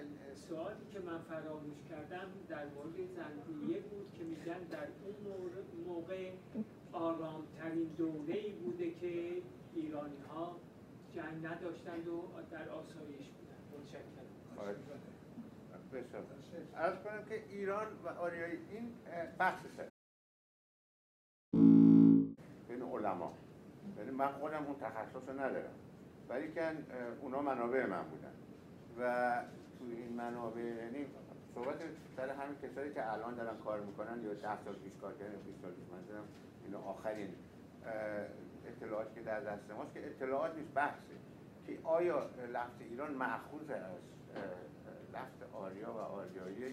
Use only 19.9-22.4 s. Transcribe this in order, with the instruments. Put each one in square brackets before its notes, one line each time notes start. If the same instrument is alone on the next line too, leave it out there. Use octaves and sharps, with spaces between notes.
[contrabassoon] A1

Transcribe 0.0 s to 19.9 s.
سوالی که من فراموش کردم در مورد زندیه بود که میگن در اون موقع آرامترین دوره ای بوده که ایرانی ها جنگ نداشتند و در آسایش بودن متشکرم. کنم که ایران و آریایی این بحث